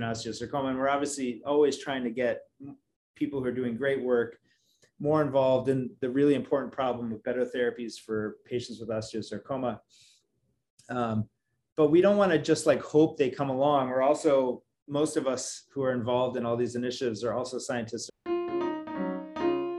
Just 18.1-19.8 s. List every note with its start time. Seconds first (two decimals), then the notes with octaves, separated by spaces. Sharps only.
18.26 F4
18.48 C#3 F4
18.61 D#4
18.87 D#4
18.95 F#3 C#4
19.36 D#4
19.40 C#3 F4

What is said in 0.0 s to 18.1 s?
osteosarcoma. And we're obviously always trying to get people who are doing great work more involved in the really important problem of better therapies for patients with osteosarcoma. Um, but we don't want to just like hope they come along. We're also, most of us who are involved in all these initiatives are also scientists